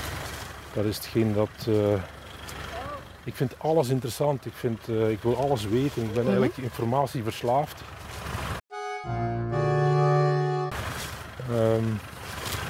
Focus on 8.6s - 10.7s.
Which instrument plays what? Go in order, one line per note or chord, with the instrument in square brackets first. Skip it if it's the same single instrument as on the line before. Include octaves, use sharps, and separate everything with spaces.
[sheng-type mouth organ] G#4 F#5
[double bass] A#1 A#2 [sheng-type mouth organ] F4
[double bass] D3 [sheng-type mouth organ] F#4 G#4 D5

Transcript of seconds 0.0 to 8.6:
Dat is hetgeen dat... eh, ik vind alles interessant. Ik, vind, ik wil alles weten. Ik ben eigenlijk informatieverslaafd.